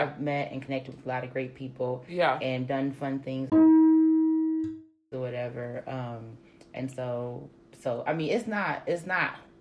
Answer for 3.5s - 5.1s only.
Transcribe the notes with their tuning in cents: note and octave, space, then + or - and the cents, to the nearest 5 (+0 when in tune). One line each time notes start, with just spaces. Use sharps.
D#4 +40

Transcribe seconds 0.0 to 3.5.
I've met and connected with a lot of great people yeah, and done fun things